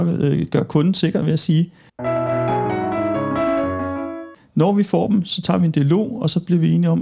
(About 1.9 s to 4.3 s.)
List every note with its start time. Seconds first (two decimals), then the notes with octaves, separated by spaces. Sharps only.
1.99 B2
2.04 E4 E5
2.16 B2
2.26 E4 E5
2.32 B2
2.48 F#3 G#4 G#5
2.65 G#2 F#4 F#5
2.81 E4
2.92 E4 E5
2.97 G#2
3.14 C#3 C#5
3.31 C#4 E4 E5
3.46 C#4
3.57 C#5
3.63 F#2
3.79 C#4
3.95 E4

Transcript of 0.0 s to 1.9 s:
øh, gør kunden sikker ved at sige,